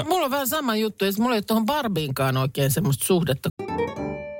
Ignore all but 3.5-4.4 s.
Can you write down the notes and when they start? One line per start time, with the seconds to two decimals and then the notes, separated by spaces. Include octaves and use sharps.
3.59 G4
3.68 F2 D3 A3 A4
3.78 A#4
3.87 C#5
3.96 E1 D2 D3 G3 D5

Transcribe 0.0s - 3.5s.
Mulla on vähän sama juttu, ja sit mulla ei ole tuohon Barbiinkaan oikein semmoista suhdetta,